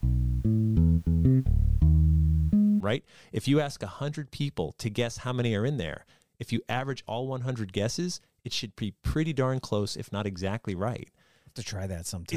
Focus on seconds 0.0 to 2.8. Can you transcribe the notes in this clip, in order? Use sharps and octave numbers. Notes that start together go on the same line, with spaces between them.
B1
A2
E2
E2
C3
D1
D#2
G#3